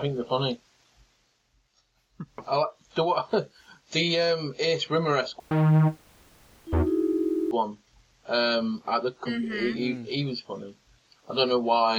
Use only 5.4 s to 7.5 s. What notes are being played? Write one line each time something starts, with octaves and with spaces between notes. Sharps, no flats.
D#3
E4
E2 D#4 F#4
E4 G#4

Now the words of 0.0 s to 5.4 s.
think they're funny. I like, the what the um, Ace Rimmer-esque